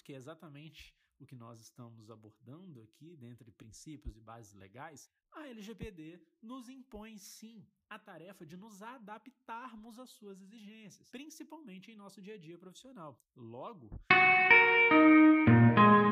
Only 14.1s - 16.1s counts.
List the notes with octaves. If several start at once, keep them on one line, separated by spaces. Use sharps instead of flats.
F#4
A#4
D#4
A#2
G#3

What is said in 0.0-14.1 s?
que é exatamente o que nós estamos abordando aqui, dentre princípios e bases legais, a LGPD nos impõe sim a tarefa de nos adaptarmos às suas exigências, principalmente em nosso dia a dia profissional. Logo,